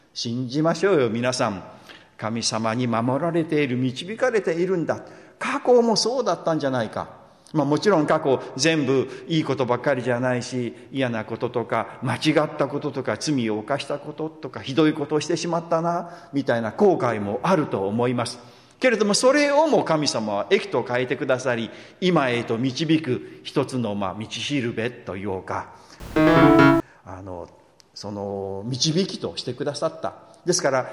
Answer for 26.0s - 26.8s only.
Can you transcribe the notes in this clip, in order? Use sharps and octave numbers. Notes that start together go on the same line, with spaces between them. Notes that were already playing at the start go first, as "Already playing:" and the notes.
D#3
E3 E4
C#3
D3
C#3